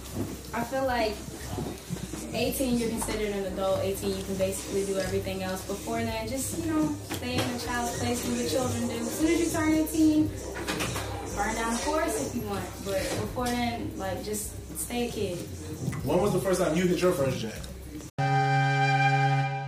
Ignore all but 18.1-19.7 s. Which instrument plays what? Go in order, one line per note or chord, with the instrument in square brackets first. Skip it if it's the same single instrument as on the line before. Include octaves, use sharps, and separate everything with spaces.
[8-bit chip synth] C#3 [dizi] G5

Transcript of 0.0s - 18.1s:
I feel like 18, you're considered an adult. 18, you can basically do everything else. Before then, just, you know, stay in a child's place, do what children do. As soon as you turn 18, burn down the forest if you want. But before then, like, just stay a kid. When was the first time you hit your first jack?